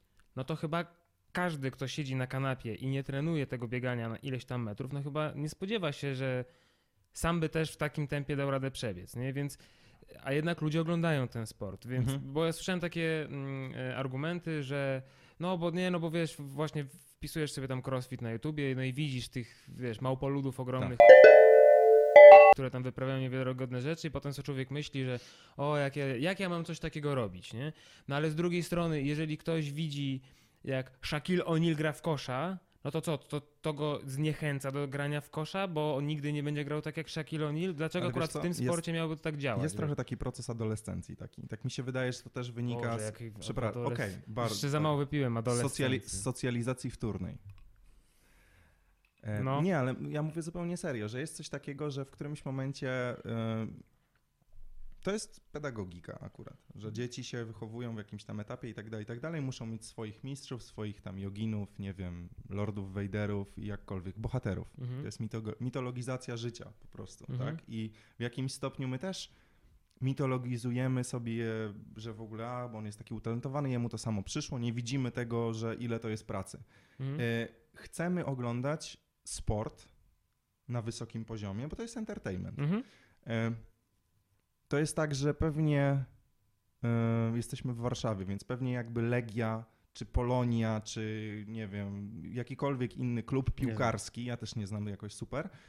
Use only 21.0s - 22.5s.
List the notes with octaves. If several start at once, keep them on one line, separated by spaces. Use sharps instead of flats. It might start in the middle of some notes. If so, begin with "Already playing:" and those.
Already playing: D5 F5
C5
A4
D5
G5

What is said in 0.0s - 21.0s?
no to chyba każdy, kto siedzi na kanapie i nie trenuje tego biegania na ileś tam metrów, no chyba nie spodziewa się, że sam by też w takim tempie dał radę przebiec, nie? Więc a jednak ludzie oglądają ten sport, więc, Mhm. bo ja słyszałem takie mm, e, argumenty, że no bo nie, no bo wiesz, właśnie wpisujesz sobie tam crossfit na YouTubie, no i widzisz tych, wiesz, małpoludów ogromnych, Tak.